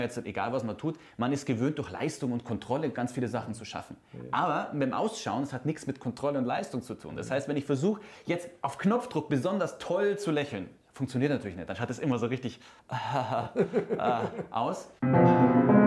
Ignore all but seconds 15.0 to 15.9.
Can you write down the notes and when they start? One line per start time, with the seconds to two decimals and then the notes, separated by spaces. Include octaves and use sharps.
15.02 C3
15.13 B2 F3
15.34 C3
15.41 B3
15.56 C#3
15.69 G#3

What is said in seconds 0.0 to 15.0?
jetzt, egal was man tut, man ist gewöhnt, durch Leistung und Kontrolle ganz viele Sachen zu schaffen. Aber beim Ausschauen, es hat nichts mit Kontrolle und Leistung zu tun. Das heißt, wenn ich versuche, jetzt auf Knopfdruck besonders toll zu lächeln, funktioniert natürlich nicht. Dann schaut es immer so richtig aus.